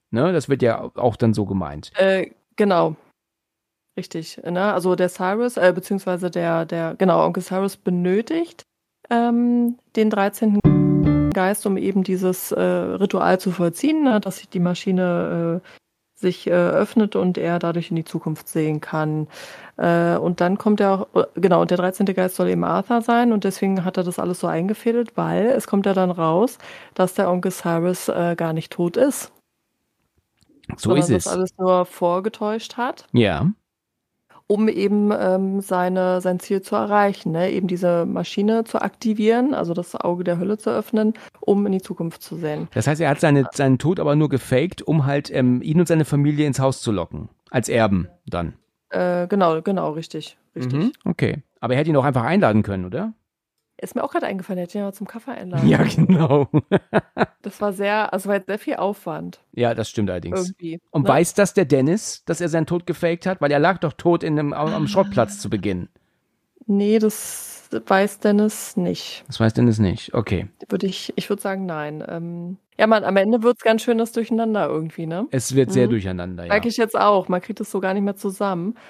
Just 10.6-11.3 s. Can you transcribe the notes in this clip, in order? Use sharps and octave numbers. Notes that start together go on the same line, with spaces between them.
D2 D3 F#3 D4
D2 D3 F#3 D4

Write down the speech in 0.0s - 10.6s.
Ne? Das wird ja auch dann so gemeint. Äh, genau. Richtig. Ne? Also der Cyrus, äh, beziehungsweise der, der, genau, Onkel Cyrus benötigt ähm, den 13.